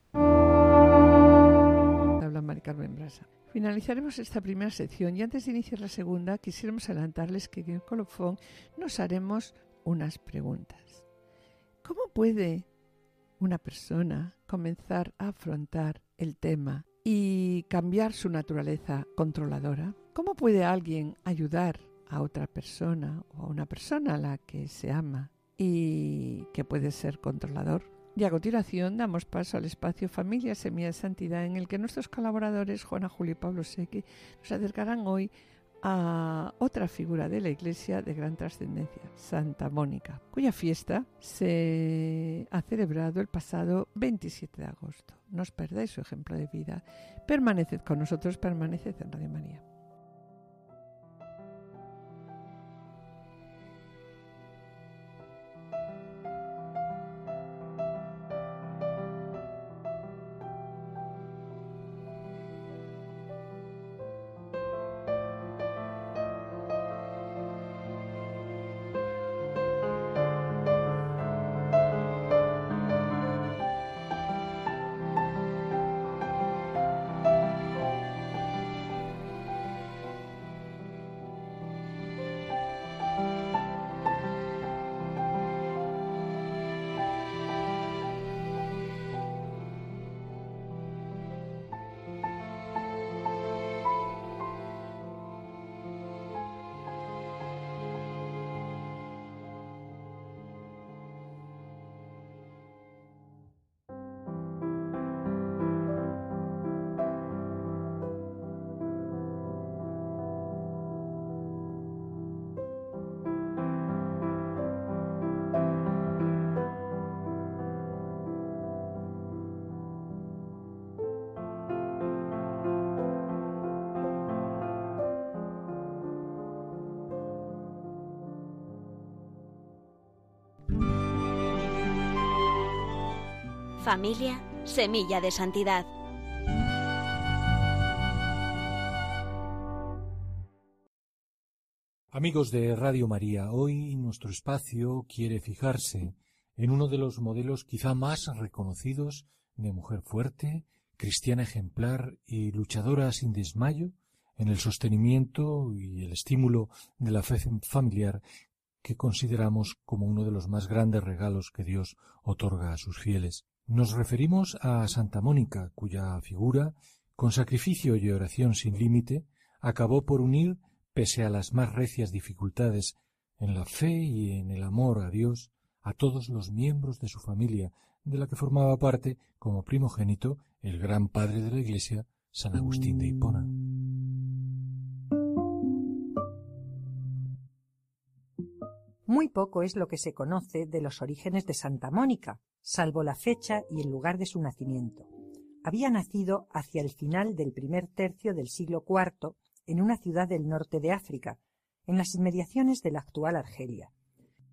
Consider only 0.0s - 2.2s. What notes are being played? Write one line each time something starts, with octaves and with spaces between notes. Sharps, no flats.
E2 D4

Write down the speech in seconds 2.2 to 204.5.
habla Mari Carmen Brasa. Finalizaremos esta primera sección y antes de iniciar la segunda quisiéramos adelantarles que en el colofón nos haremos unas preguntas. ¿Cómo puede una persona comenzar a afrontar el tema y cambiar su naturaleza controladora? ¿Cómo puede alguien ayudar a otra persona o a una persona a la que se ama y que puede ser controlador. Y a continuación damos paso al espacio Familia Semilla de Santidad en el que nuestros colaboradores Juana, Julio y Pablo Seque nos acercarán hoy a otra figura de la Iglesia de gran trascendencia, Santa Mónica, cuya fiesta se ha celebrado el pasado 27 de agosto. No os perdáis su ejemplo de vida. Permaneced con nosotros, permaneced en Radio María. Familia, semilla de santidad. Amigos de Radio María, hoy nuestro espacio quiere fijarse en uno de los modelos quizá más reconocidos de mujer fuerte, cristiana ejemplar y luchadora sin desmayo en el sostenimiento y el estímulo de la fe familiar que consideramos como uno de los más grandes regalos que Dios otorga a sus fieles. Nos referimos a Santa Mónica, cuya figura, con sacrificio y oración sin límite, acabó por unir, pese a las más recias dificultades, en la fe y en el amor a Dios, a todos los miembros de su familia, de la que formaba parte, como primogénito, el gran padre de la Iglesia, San Agustín de Hipona. Muy poco es lo que se conoce de los orígenes de Santa Mónica, salvo la fecha y el lugar de su nacimiento. Había nacido hacia el final del primer tercio del siglo IV en una ciudad del norte de África, en las inmediaciones de la actual Argelia.